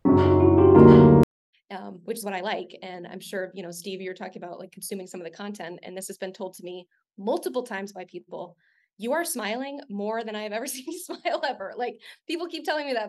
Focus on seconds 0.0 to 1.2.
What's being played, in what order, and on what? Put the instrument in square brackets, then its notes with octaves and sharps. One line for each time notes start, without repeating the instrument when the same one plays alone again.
[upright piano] F#2 C#3 F#3 [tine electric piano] C4 D4
[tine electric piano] D#4 F4
E4 F#4
F4 G4
[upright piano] D2 D3 F#3 A#3 [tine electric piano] D#4 F4